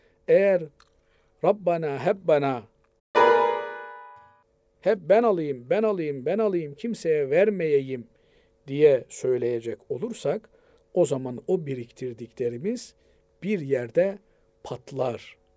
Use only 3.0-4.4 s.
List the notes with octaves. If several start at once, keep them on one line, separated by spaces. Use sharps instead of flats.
G#4 A#4 B4 D5